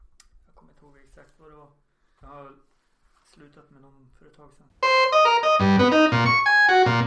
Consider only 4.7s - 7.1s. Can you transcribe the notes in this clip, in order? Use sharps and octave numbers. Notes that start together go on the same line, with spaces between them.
C5
D#5
A#4
D#5
G2
B3
D#4
A#2
C#6
G#5
F#4
A#2